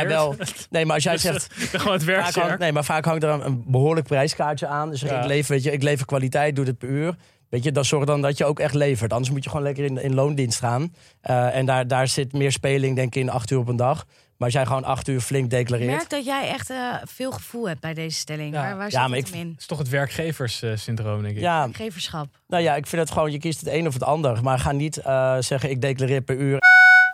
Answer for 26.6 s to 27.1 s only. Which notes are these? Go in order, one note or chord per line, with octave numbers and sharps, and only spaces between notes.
F#5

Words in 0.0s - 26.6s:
jij wel. Nee, maar als jij zegt, gewoon het werk. hangt, nee, maar vaak hangt er een, een behoorlijk prijskaartje aan. Dus Ja. ik, lever, weet je, ik lever kwaliteit, doe het per uur. Weet je, dat zorgt dan dat je ook echt levert. Anders moet je gewoon lekker in, in loondienst gaan. Eh, en daar, daar zit meer speling, denk ik, in acht uur op een dag. Maar als jij gewoon acht uur flink Ik declareert. merk dat jij echt eh, veel gevoel hebt bij deze stelling. Ja. Waar, waar Ja, zit maar het ik- in? Het is toch het werkgeverssyndroom, denk ik. Ja, Geverschap. nou ja, ik vind het gewoon, je kiest het een of het ander. Maar ga niet eh, zeggen, ik declareer per uur.